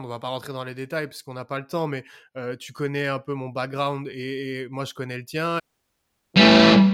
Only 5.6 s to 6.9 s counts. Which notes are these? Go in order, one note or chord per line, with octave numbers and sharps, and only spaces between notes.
A1 A2 E3 G3 A3